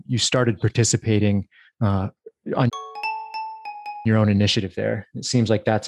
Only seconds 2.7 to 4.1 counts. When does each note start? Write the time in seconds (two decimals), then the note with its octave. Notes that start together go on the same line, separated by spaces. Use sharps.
2.72 A4 C#5 F#5 C#6
2.95 G#5
3.03 A5
3.34 A5
3.65 G#5
3.86 G#5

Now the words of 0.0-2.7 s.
you started participating uh, on